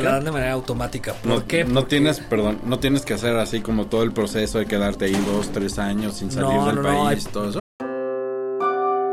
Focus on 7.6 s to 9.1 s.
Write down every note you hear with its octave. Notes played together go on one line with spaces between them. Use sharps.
C3
D5 F#5 D6